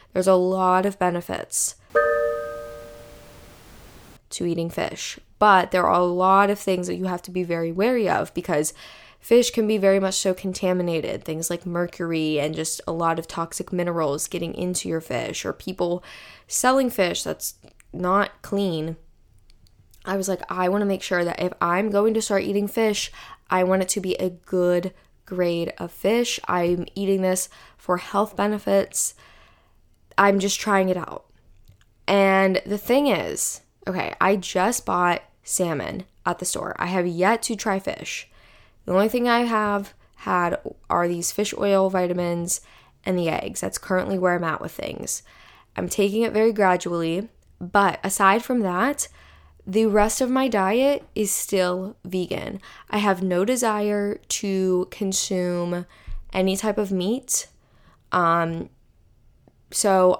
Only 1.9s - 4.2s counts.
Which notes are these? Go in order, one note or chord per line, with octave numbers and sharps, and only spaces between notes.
A#4 D5 D#6 G6 A6